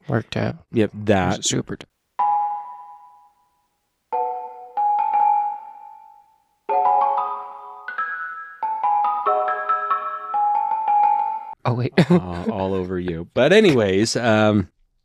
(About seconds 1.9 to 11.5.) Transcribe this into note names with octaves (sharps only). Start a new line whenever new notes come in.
G#5 B5
B4 F#5 A5
G#5
A5
G#5
A5
G#4 C#5 F#5 A5
G#5 B5
A5 C#6
B5 D#6
F#6
E6 G#6
A5
G#5 B5
B5 D#6
G#4 D#5 F#5 C#6 E6
E6 G#6
E6 G#6
C#6 E6
G#5
A5
A5
G#5
A5
A5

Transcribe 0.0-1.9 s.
Worked out. Yep, that super.